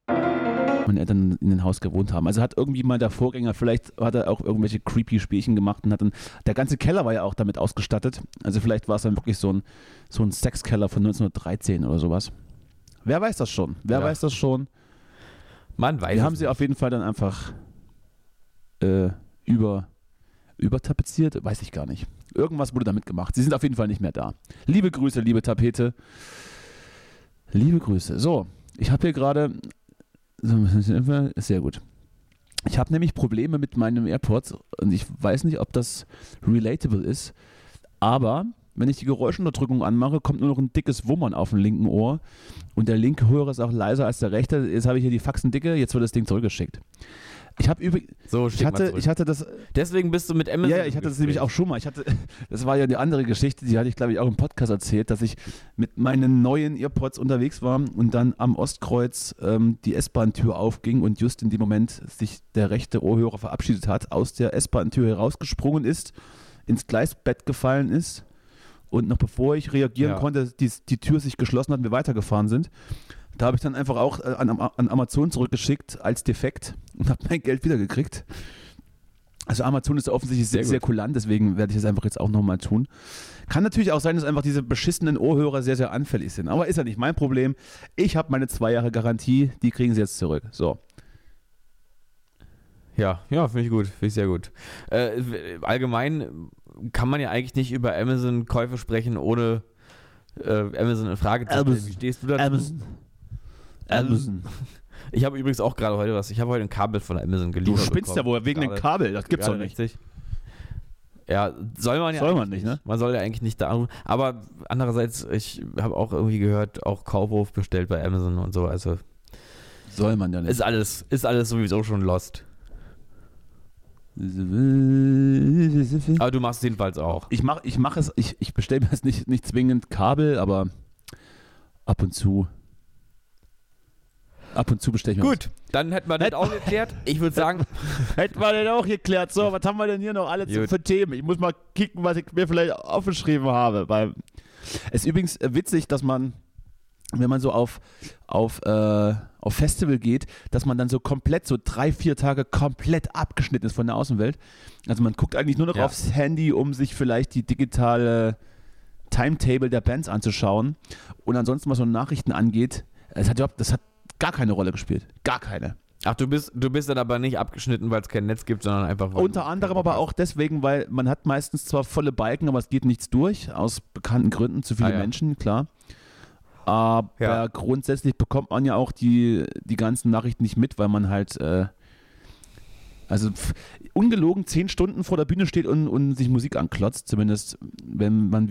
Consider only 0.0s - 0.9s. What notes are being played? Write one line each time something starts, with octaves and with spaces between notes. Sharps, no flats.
F1 E2 C3 E3 F4
E4
F4
A#3
C4
C#4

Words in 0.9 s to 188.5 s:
meine Eltern in den Haus gewohnt haben. Also hat irgendwie mal der Vorgänger, vielleicht hat er auch irgendwelche creepy Spielchen gemacht und hat dann, der ganze Keller war ja auch damit ausgestattet. Also vielleicht war es dann wirklich so ein, so ein Sexkeller von 1913 oder sowas. Wer weiß das schon? Wer Ja. weiß das schon? Man weiß Wir haben sie nicht. auf jeden Fall dann einfach äh, über, übertapeziert, weiß ich gar nicht. Irgendwas wurde damit gemacht. Sie sind auf jeden Fall nicht mehr da. Liebe Grüße, liebe Tapete. Liebe Grüße. So, ich habe hier gerade Sehr gut. Ich habe nämlich Probleme mit meinem AirPods und ich weiß nicht, ob das relatable ist, aber wenn ich die Geräuschunterdrückung anmache, kommt nur noch ein dickes Wummern auf dem linken Ohr und der linke Hörer ist auch leiser als der rechte. Jetzt habe ich hier die Faxen dicke, jetzt wird das Ding zurückgeschickt. Ich habe übrigens, So, ich hatte, ich hatte das, Deswegen bist du mit Amazon. ja, ja, ich hatte das nämlich auch schon mal. Ich hatte, das war ja eine andere Geschichte, die hatte ich glaube ich auch im Podcast erzählt, dass ich mit meinen neuen Earpods unterwegs war und dann am Ostkreuz ähm, die S-Bahn-Tür aufging und just in dem Moment sich der rechte Ohrhörer verabschiedet hat, aus der S-Bahn-Tür herausgesprungen ist, ins Gleisbett gefallen ist und noch bevor ich reagieren Ja. konnte, die, die Tür sich geschlossen hat und wir weitergefahren sind. Da habe ich dann einfach auch äh, an, an Amazon zurückgeschickt als defekt und habe mein Geld wiedergekriegt. Also Amazon ist offensichtlich sehr, Sehr kulant, deswegen werde ich es einfach jetzt auch nochmal tun. Kann natürlich auch sein, dass einfach diese beschissenen Ohrhörer sehr, sehr anfällig sind. Aber ist ja nicht mein Problem. Ich habe meine zwei Jahre Garantie, die kriegen sie jetzt zurück. So. Ja, ja, finde ich gut, finde ich sehr gut. Äh, allgemein kann man ja eigentlich nicht über Amazon-Käufe sprechen, ohne äh, Amazon in Frage zu stellen. Wie stehst du dazu? Amazon. Amazon. Ich habe übrigens auch gerade heute was. Ich habe heute ein Kabel von Amazon Du geliefert. spinnst ja wohl wegen dem Kabel. Das gibt's doch nicht. Richtig. Ja, soll man ja Soll man nicht, ne? Man soll ja eigentlich nicht da anrufen. Aber andererseits, ich habe auch irgendwie gehört, auch Kaufhof bestellt bei Amazon und so. Also Soll man ja nicht. ist alles, ist alles sowieso schon lost. Aber du machst es jedenfalls auch. Ich mache ich mach es, ich, ich bestelle mir jetzt nicht, nicht zwingend Kabel, aber ab und zu. Ab und zu bestelle ich mir Gut, dann hätten wir das auch geklärt. Ich würde sagen, was. Hätten wir denn auch geklärt. So, was haben wir denn hier noch alle Gut. für Themen? Ich muss mal kicken, was ich mir vielleicht aufgeschrieben habe. Weil es ist übrigens äh, witzig, dass man, wenn man so auf, auf, äh, auf Festival geht, dass man dann so komplett, so drei, vier Tage komplett abgeschnitten ist von der Außenwelt. Also man guckt eigentlich nur noch Ja. aufs Handy, um sich vielleicht die digitale Timetable der Bands anzuschauen. Und ansonsten, was so Nachrichten angeht, es hat überhaupt, das hat gar keine Rolle gespielt. Gar keine. ach, du bist, du bist dann aber nicht abgeschnitten, weil es kein Netz gibt, sondern einfach. weil Unter anderem aber auch deswegen, weil man hat meistens zwar volle Balken, aber es geht nichts durch, aus bekannten Gründen, zu viele Ah, ja. Menschen, klar. Aber Ja. grundsätzlich bekommt man ja auch die, die ganzen Nachrichten nicht mit, weil man halt, äh, also ungelogen zehn Stunden vor der Bühne steht und, und sich Musik anklotzt, zumindest wenn man